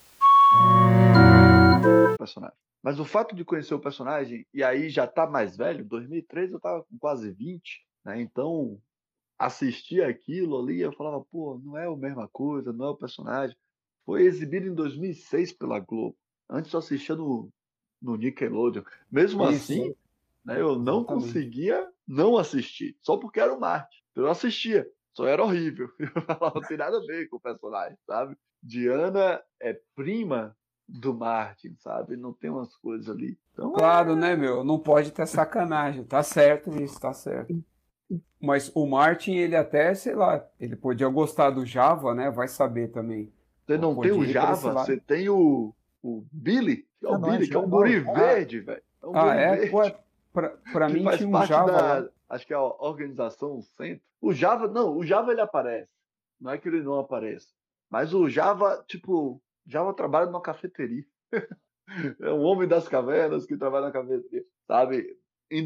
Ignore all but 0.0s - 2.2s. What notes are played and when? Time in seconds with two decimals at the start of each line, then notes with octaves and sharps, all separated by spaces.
0.22 C#6
0.56 A#2 F#3
1.15 F2 E4 F#5 F6
1.83 E4 A4 C5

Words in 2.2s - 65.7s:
personagem. Mas o fato de conhecer o personagem, e aí já tá mais velho, 2003 eu tava com quase 20, né? Então, assistir aquilo ali, eu falava, pô, não é a mesma coisa, não é o personagem. Foi exibido em 2006 pela Globo. Antes eu assistia no, no Nickelodeon. Mesmo Isso. assim, né, eu não Exatamente. conseguia não assistir, só porque era o Marte. Eu assistia, só era horrível. Eu falava, não tem nada a ver com o personagem, sabe? Diana é prima do Martin, sabe? Não tem umas coisas ali. Então, claro, é... né, meu? Não pode ter sacanagem. Tá certo isso, tá certo. Mas o Martin, ele até, sei lá, ele podia gostar do Java, né? Vai saber também. Você não tem o Java, você tem o, o Billy, que é o ah, Billy, é que é um guri ah, verde, velho. É um ah, é? Verde, Pô, é, pra, pra mim tinha um Java. Da, acho que é a organização centro. O Java, não, o Java ele aparece. Não é que ele não apareça. Mas o Java, tipo, Java trabalha numa cafeteria. é um homem das cavernas que trabalha na cafeteria, sabe? Em